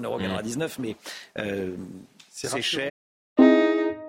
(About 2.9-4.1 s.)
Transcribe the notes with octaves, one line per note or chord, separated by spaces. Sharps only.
C4 D#4 E4 G#4